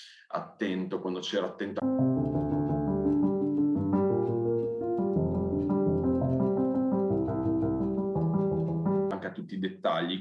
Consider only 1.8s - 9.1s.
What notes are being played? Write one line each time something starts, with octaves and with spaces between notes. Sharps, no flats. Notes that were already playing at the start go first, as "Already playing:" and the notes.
C4
C3
D2
D2
D2
D2
G3
D3
G3
D3
D3
G2
G3
A#2
A#2
A#3
A#3
F4
G3
F1
G3
D3
G3
F1
C4
C3
G3
C4
C4
G3
C2
C2
C2
C2
G3
G3
E2
G3
E2
E2
G3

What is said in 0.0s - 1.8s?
attento, quando c'ero attento